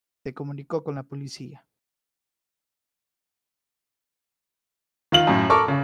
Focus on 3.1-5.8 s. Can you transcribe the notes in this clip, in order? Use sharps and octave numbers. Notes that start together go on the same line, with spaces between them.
D#3 F4 F#7
F#2 A2
A4 A#4 C#6 D6
C#3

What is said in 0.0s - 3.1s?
se comunicó con la policía.